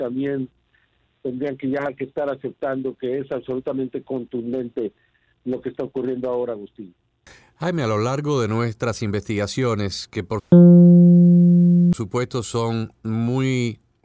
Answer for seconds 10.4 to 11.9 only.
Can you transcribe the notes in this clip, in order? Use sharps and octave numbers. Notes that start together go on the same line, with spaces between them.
F3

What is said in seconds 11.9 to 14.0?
supuesto son muy